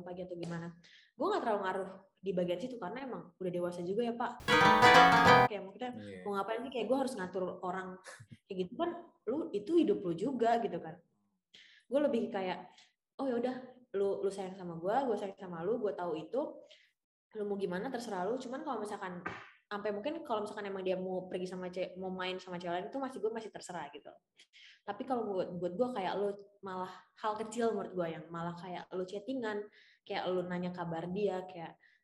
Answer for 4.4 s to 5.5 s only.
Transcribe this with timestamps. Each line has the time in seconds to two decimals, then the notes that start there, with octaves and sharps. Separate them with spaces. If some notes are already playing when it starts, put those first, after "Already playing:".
4.48 D#4 A#4 B4 C#5
4.61 G3 A3
4.82 B3 D#4 E4 G#4 B4 D5
4.94 F3 C#4 F#4 A4 C5
5.12 A#3 G#4
5.25 C3 G#3 B3 G5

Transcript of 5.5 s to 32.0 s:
Kayak maksudnya Iya. mau ngapain sih kayak gue harus ngatur orang kayak gitu kan lu itu hidup lu juga gitu kan. Gue lebih kayak oh ya udah lu lu sayang sama gue gue sayang sama lu gue tahu itu lu mau gimana terserah lu. Cuman kalau misalkan sampai mungkin kalau misalkan emang dia mau pergi sama cewek mau main sama cewek lain itu masih gue masih terserah gitu. Tapi kalau buat buat gue kayak lu malah hal kecil menurut gue yang malah kayak lu chattingan kayak lu nanya kabar dia kayak